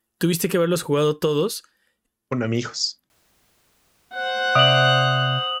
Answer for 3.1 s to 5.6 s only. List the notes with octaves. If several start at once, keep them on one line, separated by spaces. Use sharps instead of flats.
C5 F#5 F#6
C3 D5 E5 D#6 F#7